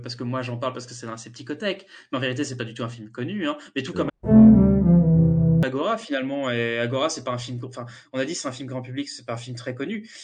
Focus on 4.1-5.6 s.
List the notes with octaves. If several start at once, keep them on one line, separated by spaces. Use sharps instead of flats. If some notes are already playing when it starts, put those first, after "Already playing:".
D2 C3 A3
G3
F3
E2 C3 E3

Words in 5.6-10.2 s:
Agora finalement, et Agora c'est pas un film, enfin on a dit c'est un film grand public, c'est pas un film très connu.